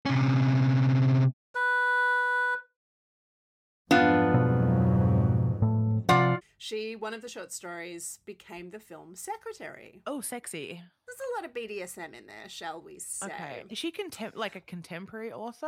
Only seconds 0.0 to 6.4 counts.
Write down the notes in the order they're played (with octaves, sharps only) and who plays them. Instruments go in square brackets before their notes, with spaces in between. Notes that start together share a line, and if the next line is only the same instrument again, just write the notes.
[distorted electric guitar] C3 C#4
[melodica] B4
[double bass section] F2 G#2 F#3 [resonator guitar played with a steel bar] B3 D4 F4
[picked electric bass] B2 F3 C4
A2 A3
[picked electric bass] C3 F3 [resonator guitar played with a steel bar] F4 D5 F#5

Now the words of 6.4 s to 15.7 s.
she, one of the short stories, became the film Secretary. Oh, sexy! There's a lot of BDSM in there, shall we say? Okay, is she contem- like a contemporary author?